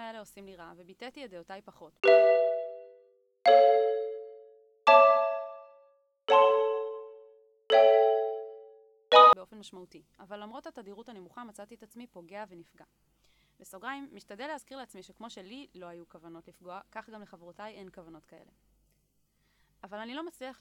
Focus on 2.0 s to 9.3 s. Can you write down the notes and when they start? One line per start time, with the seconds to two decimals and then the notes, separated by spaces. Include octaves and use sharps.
2.04 G4 B4 E5
3.46 A4 C#5 F5
4.87 C#5 E5 A5 D6
6.28 A4 C#5 F#5 A5 C6
7.70 A4 C#5 E5 G5
9.12 B4 D#5 G#5 B5 D#6